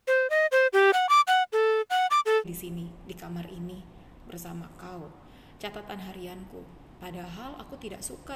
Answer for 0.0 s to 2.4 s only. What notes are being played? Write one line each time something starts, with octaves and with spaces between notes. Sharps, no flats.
C5
D#5
C5
G4
F#5
D6
F#5
A4
F#5
D6
A4